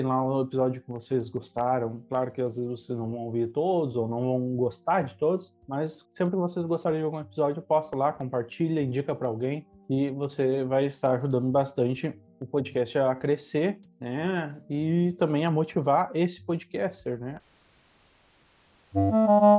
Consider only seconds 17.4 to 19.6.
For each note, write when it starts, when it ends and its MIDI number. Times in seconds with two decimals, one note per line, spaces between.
18.94 19.07 43
19.11 19.23 57
19.27 19.40 56
19.40 19.55 56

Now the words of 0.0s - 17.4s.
lá o episódio que vocês gostaram. Claro que às vezes vocês não vão ouvir todos ou não vão gostar de todos, mas sempre que vocês gostarem de algum episódio, posta lá, compartilha, indica para alguém e você vai estar ajudando bastante o podcast a crescer, né? E também a motivar esse podcaster, né?